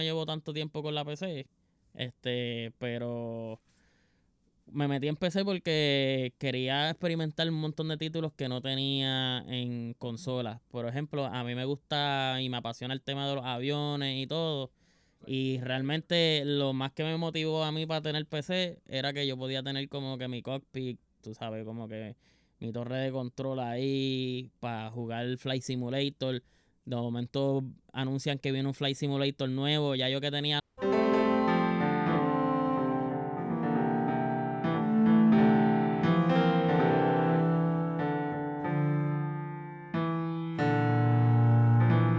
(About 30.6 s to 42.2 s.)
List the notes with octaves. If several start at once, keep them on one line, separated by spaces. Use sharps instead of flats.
G3 C4
A3
G3
A3
G3
F3
D3
E3
D3 C4
C3
D3
F3
A#3
E3
D3
C3
C3
E3
D3 A3
E3
C3
D3
E3 F3
C4
A#3
D3 E3
C3
D3
D3
D3
D3 F3
E3
A#2 D3
F3
E3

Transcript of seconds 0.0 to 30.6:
llevo tanto tiempo con la PC. Este, pero me metí en PC porque quería experimentar un montón de títulos que no tenía en consolas. Por ejemplo, a mí me gusta y me apasiona el tema de los aviones y todo. Y realmente lo más que me motivó a mí para tener PC era que yo podía tener como que mi cockpit, tú sabes, como que mi torre de control ahí para jugar Flight Simulator. De momento anuncian que viene un Flight Simulator nuevo. Ya yo que tenía